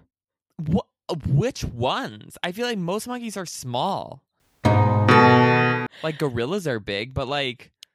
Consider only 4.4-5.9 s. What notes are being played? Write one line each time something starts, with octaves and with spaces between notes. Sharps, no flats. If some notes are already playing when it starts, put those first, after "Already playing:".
G#2 B2 D#4
B2 D#3 A4